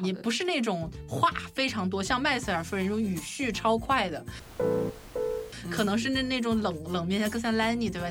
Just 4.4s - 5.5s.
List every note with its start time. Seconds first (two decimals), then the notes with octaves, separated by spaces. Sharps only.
4.60 A2 E3 G3 C4 A4 B4
5.15 A4 B4